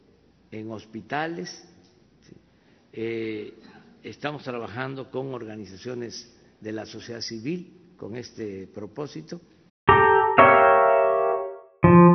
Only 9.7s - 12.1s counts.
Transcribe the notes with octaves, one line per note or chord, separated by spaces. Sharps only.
G4 A4 A#5
G4 A#4 C#5 E5 F5
F3